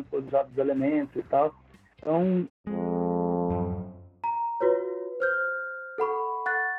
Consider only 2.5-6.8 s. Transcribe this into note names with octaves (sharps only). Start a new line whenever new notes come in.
F2 G#3
D1 F#2
A#5
F4 F#4 B4 C#5
C5 F6 G6
A4 F#5 B5 C#6
F#5 C#6 F#6 A6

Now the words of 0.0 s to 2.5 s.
foi usado os elementos e tal. Então,